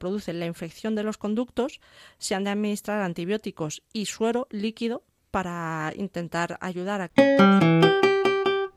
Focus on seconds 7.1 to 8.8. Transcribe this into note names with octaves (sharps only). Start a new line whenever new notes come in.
C#4
G3
E3
G4
G4
G4
G4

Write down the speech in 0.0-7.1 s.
produce la infección de los conductos, se han de administrar antibióticos y suero líquido para intentar ayudar a